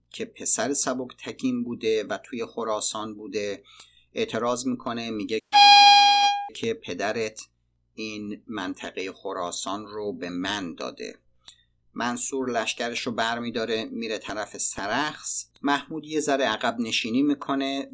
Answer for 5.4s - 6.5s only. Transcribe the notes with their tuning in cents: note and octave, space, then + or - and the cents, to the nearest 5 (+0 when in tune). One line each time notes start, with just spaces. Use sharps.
G#5 -35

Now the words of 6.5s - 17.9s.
که پدرت این منطقه خراسان رو به من داده. منصور لشکرش رو برمیداره میره طرف سرخس. محمود یه ذره عقب نشینی می‌کنه